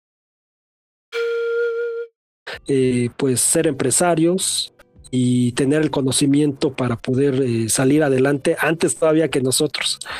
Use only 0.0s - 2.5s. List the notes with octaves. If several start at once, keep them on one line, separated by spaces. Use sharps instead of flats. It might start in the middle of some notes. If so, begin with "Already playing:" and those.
A#4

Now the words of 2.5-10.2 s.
eh, pues ser empresarios, y tener el conocimiento para poder eh, salir adelante antes todavía que nosotros.